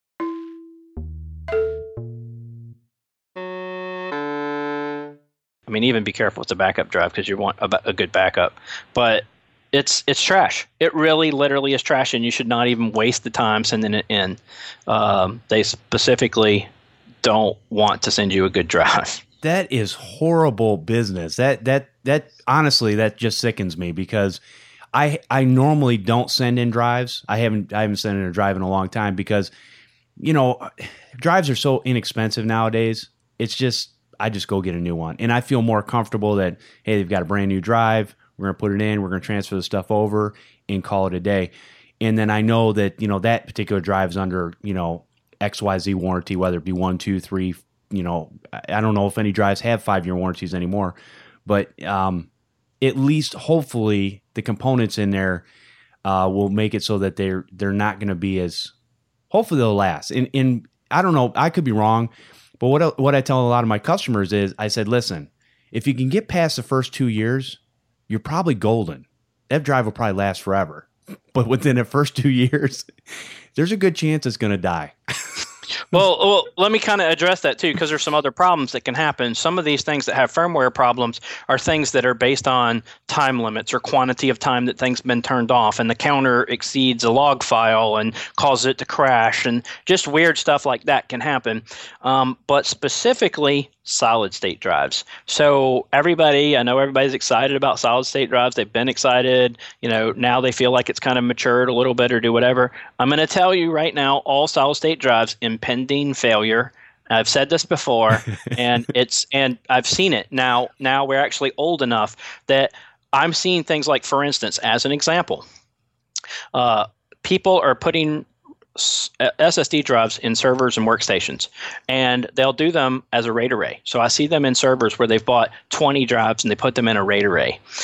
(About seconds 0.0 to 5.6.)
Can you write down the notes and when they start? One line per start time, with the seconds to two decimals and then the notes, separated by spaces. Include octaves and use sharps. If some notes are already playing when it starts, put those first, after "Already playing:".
0.20 E4
0.97 D#2
1.48 A4 E5
1.97 A#2
3.36 F#3
4.11 D3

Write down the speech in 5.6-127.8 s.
I mean, even be careful with a backup drive because you want a, a good backup. But it's it's trash. It really, literally is trash, and you should not even waste the time sending it in. Um, they specifically don't want to send you a good drive. That is horrible business. That that that honestly, that just sickens me because I I normally don't send in drives. I haven't I haven't sent in a drive in a long time because you know drives are so inexpensive nowadays. It's just I just go get a new one, and I feel more comfortable that hey, they've got a brand new drive. We're going to put it in. We're going to transfer the stuff over and call it a day. And then I know that you know that particular drive is under you know XYZ warranty, whether it be one, two, three. You know, I don't know if any drives have five year warranties anymore, but um, at least hopefully the components in there uh, will make it so that they're they're not going to be as hopefully they'll last. And, and I don't know, I could be wrong, but what what I tell a lot of my customers is I said, listen, if you can get past the first two years, you're probably golden. That drive will probably last forever. but within the first two years, there's a good chance it's going to die. well, well, let me kind of address that too, because there's some other problems that can happen. Some of these things that have firmware problems are things that are based on time limits or quantity of time that things have been turned off, and the counter exceeds a log file and causes it to crash, and just weird stuff like that can happen. Um, but specifically, solid state drives. So everybody, I know everybody's excited about solid state drives. They've been excited. You know, now they feel like it's kind of matured a little bit or do whatever. I'm going to tell you right now, all solid state drives impending failure. I've said this before, and it's and I've seen it now. Now we're actually old enough that I'm seeing things like, for instance, as an example, uh, people are putting SSD uh, drives in servers and workstations, and they'll do them as a RAID array. So I see them in servers where they've bought 20 drives and they put them in a RAID array.